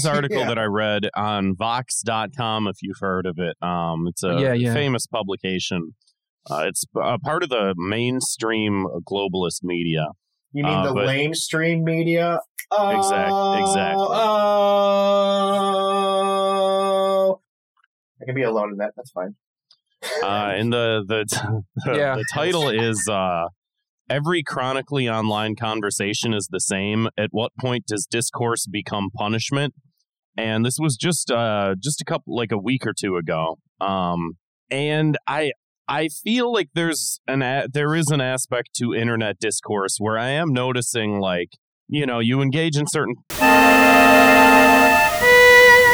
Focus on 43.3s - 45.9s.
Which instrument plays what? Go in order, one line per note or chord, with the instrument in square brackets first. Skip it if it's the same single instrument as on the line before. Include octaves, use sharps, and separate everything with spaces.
[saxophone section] A3 A#3 C4 [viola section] D#5 F5 [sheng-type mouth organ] A5
[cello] B4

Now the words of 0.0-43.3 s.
this article Yeah. that I read on Vox.com, if you've heard of it. Um, it's a Yeah, yeah. famous publication. Uh, it's a part of the mainstream globalist media. You mean Uh, the but- lamestream media? Oh, Exact- exactly. Oh, I can be alone in that. That's fine. Uh, and the the the, Yeah. the title is uh, "Every chronically online conversation is the same. At what point does discourse become punishment?" And this was just uh, just a couple like a week or two ago. Um, and I I feel like there's an a- there is an aspect to internet discourse where I am noticing like you know you engage in certain